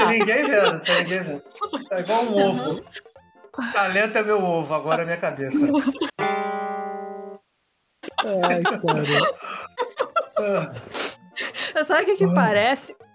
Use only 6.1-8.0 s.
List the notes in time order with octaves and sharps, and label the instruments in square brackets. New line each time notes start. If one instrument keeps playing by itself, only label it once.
[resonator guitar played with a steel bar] G3 G#3 G4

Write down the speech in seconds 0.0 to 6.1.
Tem ninguém vendo, tem ninguém vendo. É igual um ovo. Talento é meu ovo, agora é minha cabeça.